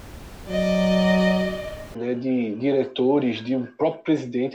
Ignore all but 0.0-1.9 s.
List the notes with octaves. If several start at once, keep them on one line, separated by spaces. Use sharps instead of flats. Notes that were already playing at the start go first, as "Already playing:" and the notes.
F#3 D5 D#5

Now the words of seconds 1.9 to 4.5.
né, de diretores, de um próprio presidente